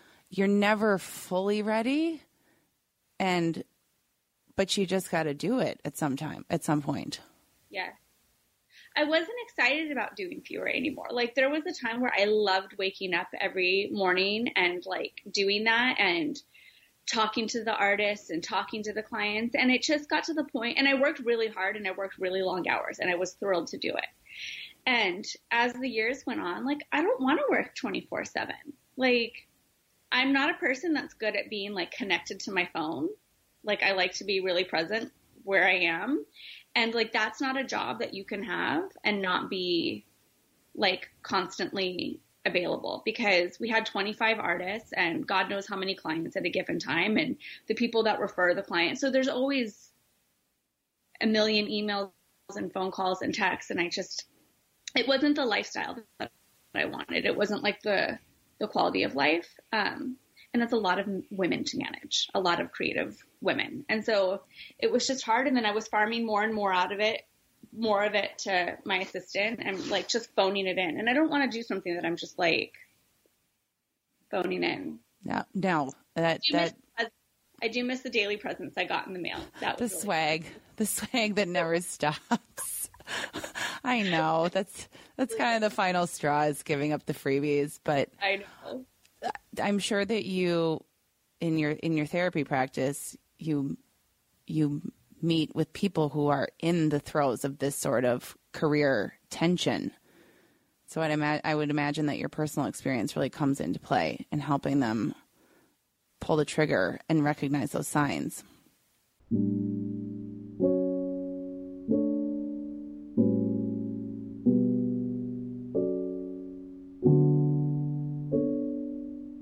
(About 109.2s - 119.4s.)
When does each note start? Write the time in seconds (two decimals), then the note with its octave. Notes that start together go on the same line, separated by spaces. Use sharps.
109.31 A2 G3 D4
110.60 F#3 C#4 F#4 C#5
111.88 A3 D4 A4 C#5
113.17 A2 G3 C#4 F#4 B4
114.45 B2 G3 B3
115.74 F#3 C#4 F#4 A4 D5
117.02 D3 F#3 B3 F#4
118.32 B3 D4 A4 C#5